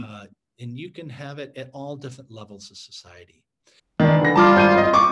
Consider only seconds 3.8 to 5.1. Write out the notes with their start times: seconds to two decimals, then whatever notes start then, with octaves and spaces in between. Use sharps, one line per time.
4.00 D#3 E3 D4
4.22 D3 A#6
4.36 G3 F4 A5 D6 F6
4.56 G#1 G6 D#7
4.78 D#5
4.93 C4 C#6 D6